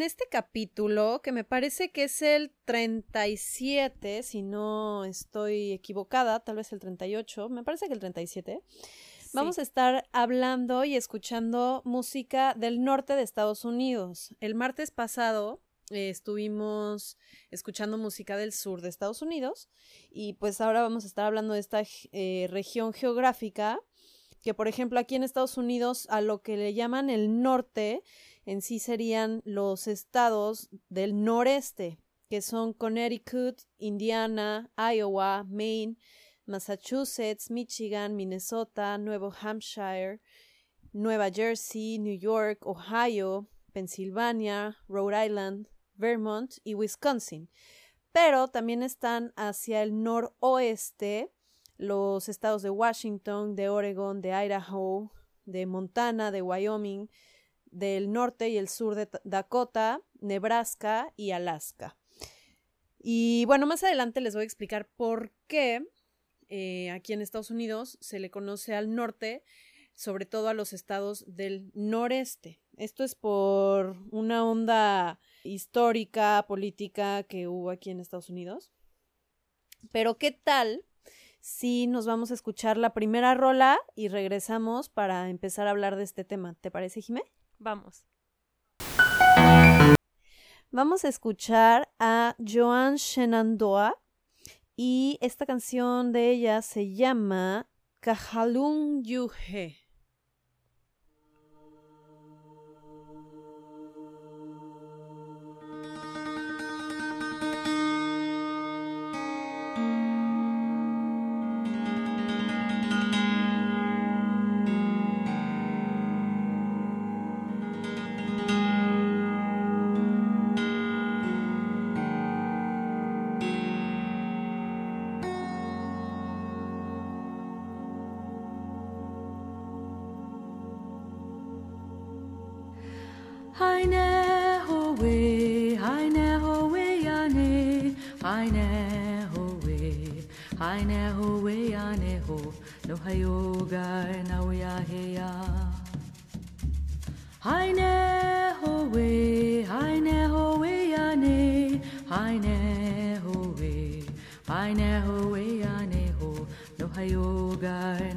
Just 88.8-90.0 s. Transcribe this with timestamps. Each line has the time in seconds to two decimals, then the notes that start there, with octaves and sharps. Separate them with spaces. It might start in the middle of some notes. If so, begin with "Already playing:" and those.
88.99 F#6
89.20 F#5
89.37 E2
89.64 D7
89.80 D3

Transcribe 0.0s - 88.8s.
este capítulo, que me parece que es el 37, si no estoy equivocada, tal vez el 38, me parece que el 37, vamos a estar hablando y escuchando música del norte de Estados Unidos. El martes pasado eh, estuvimos escuchando música del sur de Estados Unidos y pues ahora vamos a estar hablando de esta eh, región geográfica que por ejemplo aquí en Estados Unidos a lo que le llaman el norte en sí serían los estados del noreste que son Connecticut, Indiana, Iowa, Maine, Massachusetts, Michigan, Minnesota, Nuevo Hampshire, Nueva Jersey, New York, Ohio, Pensilvania, Rhode Island, Vermont y Wisconsin. Pero también están hacia el noroeste los estados de Washington, de Oregon, de Idaho, de Montana, de Wyoming, del norte y el sur de Dakota, Nebraska y Alaska. Y bueno, más adelante les voy a explicar por qué eh, aquí en Estados Unidos se le conoce al norte, sobre todo a los estados del noreste. Esto es por una onda histórica, política que hubo aquí en Estados Unidos. Pero ¿qué tal si nos vamos a escuchar la primera rola y regresamos para empezar a hablar de este tema? ¿Te parece, Jimé? Vamos.